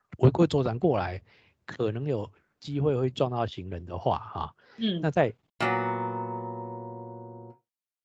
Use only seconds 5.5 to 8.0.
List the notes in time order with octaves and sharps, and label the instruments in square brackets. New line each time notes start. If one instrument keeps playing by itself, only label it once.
[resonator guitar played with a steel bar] A#2 F#3 B3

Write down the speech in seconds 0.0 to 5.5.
违规左转过来。可能有机会会撞到行人的话，哈，嗯，那在